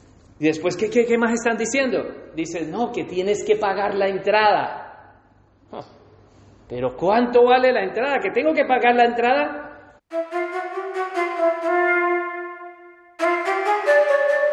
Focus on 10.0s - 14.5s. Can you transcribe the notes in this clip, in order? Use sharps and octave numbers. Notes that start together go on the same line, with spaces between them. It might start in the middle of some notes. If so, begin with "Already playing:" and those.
E4
F4
F#4
G4
F#4
F4
E4
E4
F4
E4
F4
G4
G#4
D5
C#5
D5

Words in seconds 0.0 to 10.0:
Y después, ¿qué, qué, más están diciendo? Dice, no, que tienes que pagar la entrada. Pero ¿cuánto vale la entrada? ¿Que tengo que pagar la entrada?